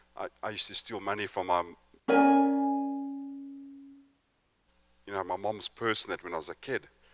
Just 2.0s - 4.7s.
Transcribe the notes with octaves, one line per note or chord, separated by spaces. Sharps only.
C#4 A#4 D5 G#5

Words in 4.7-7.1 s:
you know, my mom's purse when I was a kid.